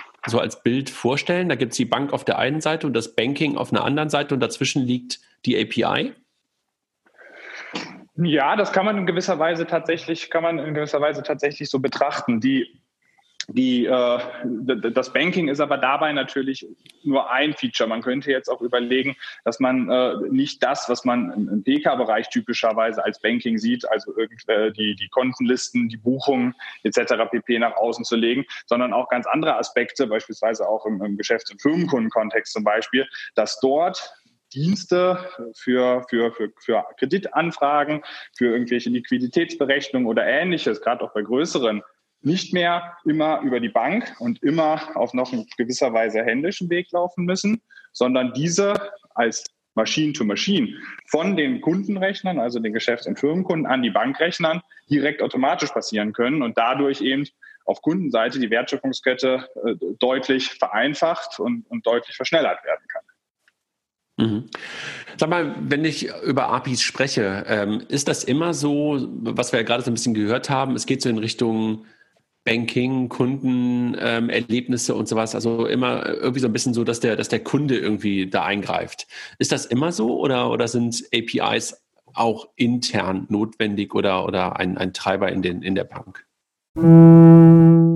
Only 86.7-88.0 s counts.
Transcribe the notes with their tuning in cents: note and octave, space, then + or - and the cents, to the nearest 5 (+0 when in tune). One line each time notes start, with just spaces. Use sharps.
E3 +5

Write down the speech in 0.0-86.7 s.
so als Bild vorstellen? Da gibt es die Bank auf der einen Seite und das Banking auf einer anderen Seite und dazwischen liegt die API? Ja, das kann man in gewisser Weise tatsächlich, kann man in gewisser Weise tatsächlich so betrachten. Die die, äh, das Banking ist aber dabei natürlich nur ein Feature. Man könnte jetzt auch überlegen, dass man äh, nicht das, was man im PK-Bereich typischerweise als Banking sieht, also irgendwie die, die Kontenlisten, die Buchungen etc. pp. nach außen zu legen, sondern auch ganz andere Aspekte, beispielsweise auch im, im Geschäfts- und Firmenkundenkontext zum Beispiel, dass dort Dienste für, für, für, für Kreditanfragen, für irgendwelche Liquiditätsberechnungen oder ähnliches, gerade auch bei größeren nicht mehr immer über die Bank und immer auf noch in gewisser Weise händischen Weg laufen müssen, sondern diese als Machine to Machine von den Kundenrechnern, also den Geschäfts- und Firmenkunden an die Bankrechnern direkt automatisch passieren können und dadurch eben auf Kundenseite die Wertschöpfungskette äh, deutlich vereinfacht und, und deutlich verschnellert werden kann. Mhm. Sag mal, wenn ich über APIs spreche, ähm, ist das immer so, was wir ja gerade so ein bisschen gehört haben, es geht so in Richtung Banking, Kundenerlebnisse ähm, und sowas. Also immer irgendwie so ein bisschen so, dass der, dass der Kunde irgendwie da eingreift. Ist das immer so oder, oder sind APIs auch intern notwendig oder, oder ein, ein Treiber in, den, in der Bank?